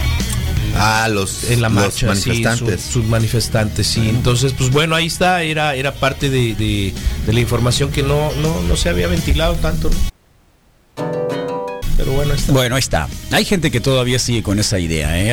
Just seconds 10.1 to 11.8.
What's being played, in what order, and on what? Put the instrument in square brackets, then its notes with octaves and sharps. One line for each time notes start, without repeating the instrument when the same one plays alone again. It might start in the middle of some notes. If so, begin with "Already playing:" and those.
[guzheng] E2 B2 D3 D5
G4
F2 C#3 B4 F#5 A#5 C6
G3
G#5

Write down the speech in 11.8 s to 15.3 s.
pero bueno, ahí está. Bueno, ahí está. Hay gente que todavía sigue con esa idea, ¿eh?